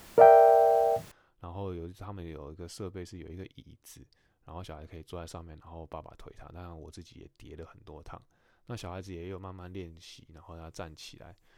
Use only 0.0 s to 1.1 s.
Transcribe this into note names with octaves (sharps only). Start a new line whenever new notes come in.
A#4 D5 E5 G5